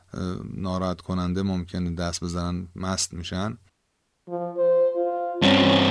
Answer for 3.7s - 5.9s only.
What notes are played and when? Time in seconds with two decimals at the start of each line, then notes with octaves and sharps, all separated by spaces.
4.28 F3
4.57 C5
4.96 F4
5.42 G2 C4 C#4